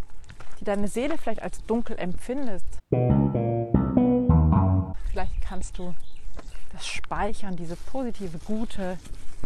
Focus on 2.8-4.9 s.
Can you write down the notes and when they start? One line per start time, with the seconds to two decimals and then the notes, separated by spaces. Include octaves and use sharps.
2.92 B2
3.09 C#2
3.34 A#2
3.74 C2
3.97 B3
4.29 D#2
4.55 F#2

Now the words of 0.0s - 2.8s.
die deine Seele vielleicht als dunkel empfindet,